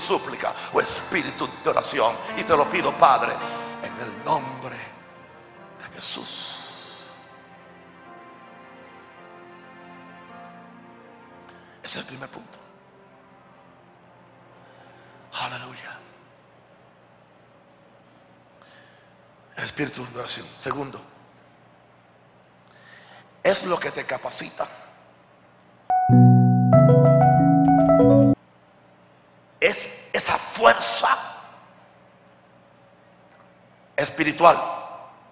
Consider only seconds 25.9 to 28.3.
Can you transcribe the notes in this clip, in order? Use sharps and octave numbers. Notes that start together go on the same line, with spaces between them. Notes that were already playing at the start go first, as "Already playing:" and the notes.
Already playing: F#5
B2 F#3 B3
C#3 E3 B3 E5
B4
E5
F#5
E3 C#4
F#5
E5
E5
B2 G#3 C#4 B4
C#5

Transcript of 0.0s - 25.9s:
súplica o espíritu de oración. Y te lo pido, Padre, en el nombre de Jesús. Es el primer punto. Aleluya. El espíritu de oración. Segundo es lo que te capacita.